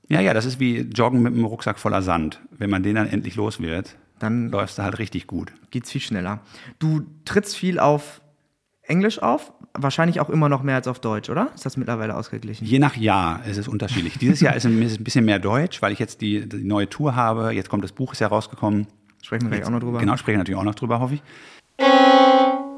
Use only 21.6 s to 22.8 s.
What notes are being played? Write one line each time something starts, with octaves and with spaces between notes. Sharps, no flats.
C4 C#4 B4